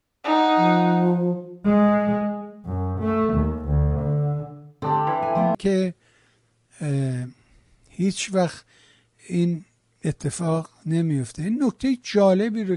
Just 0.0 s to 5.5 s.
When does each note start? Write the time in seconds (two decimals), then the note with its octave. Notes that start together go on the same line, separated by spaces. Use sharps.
0.25 D#4 F#5
0.57 F3
1.65 G#3
2.65 F#2
2.99 A3
3.34 D#2
3.66 D2
3.99 D3
4.82 D3 C4 D4 G4
5.07 E3
5.22 G#5
5.35 F3 A3 B3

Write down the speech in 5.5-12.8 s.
که هیچ وقت این اتفاق نمیفته. این نکته جالبی رو